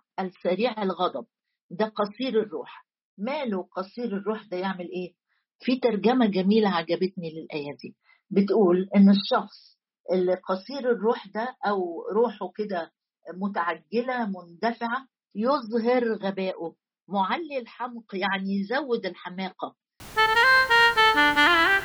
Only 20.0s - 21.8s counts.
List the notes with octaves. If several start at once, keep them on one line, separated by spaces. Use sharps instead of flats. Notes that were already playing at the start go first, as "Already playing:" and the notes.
A4
A4
A#4
C5
A#4
A4
D4
D4
F4
E4
G4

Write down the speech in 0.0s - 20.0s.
السريع الغضب. ده قصير الروح. ماله قصير الروح ده يعمل إيه؟ في ترجمة جميلة عجبتني للآية دي. بتقول إن الشخص اللي قصير الروح ده أو روحه كده متعجلة مندفعة يظهر غبائه معلي الحمق يعني يزود الحماقة.